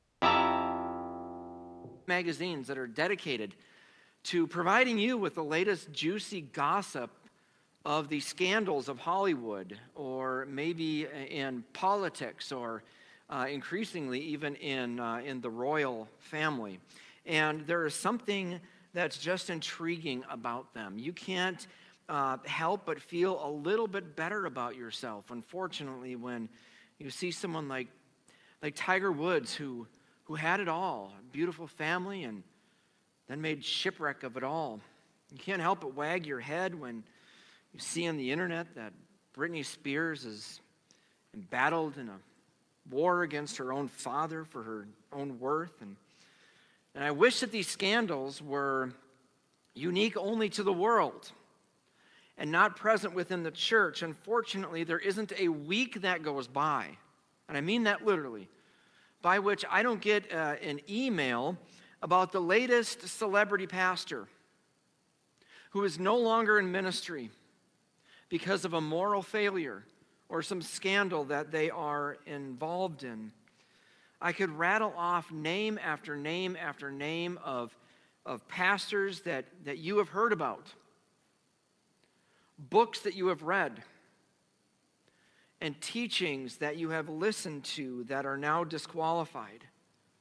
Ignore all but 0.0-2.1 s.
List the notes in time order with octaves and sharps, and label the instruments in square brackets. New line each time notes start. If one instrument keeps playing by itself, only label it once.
[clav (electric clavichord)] F2 E4 G4 E5 A5 A#5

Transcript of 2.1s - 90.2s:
magazines that are dedicated to providing you with the latest juicy gossip of the scandals of Hollywood, or maybe in politics, or uh, increasingly even in, uh, in the royal family. And there is something that's just intriguing about them. You can't uh, help but feel a little bit better about yourself, unfortunately, when you see someone like like Tiger Woods, who, who had it all a beautiful family and then made shipwreck of it all. You can't help but wag your head when you see on the internet that Britney Spears is embattled in a war against her own father for her own worth. And, and I wish that these scandals were unique only to the world and not present within the church. Unfortunately, there isn't a week that goes by and I mean that literally, by which I don't get uh, an email about the latest celebrity pastor who is no longer in ministry because of a moral failure or some scandal that they are involved in. I could rattle off name after name after name of, of pastors that, that you have heard about, books that you have read and teachings that you have listened to that are now disqualified